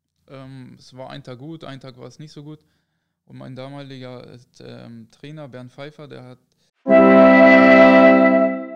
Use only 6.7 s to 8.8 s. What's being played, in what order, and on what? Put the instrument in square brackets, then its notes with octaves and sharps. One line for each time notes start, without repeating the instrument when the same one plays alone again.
[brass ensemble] G3 C4 E4 [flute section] E5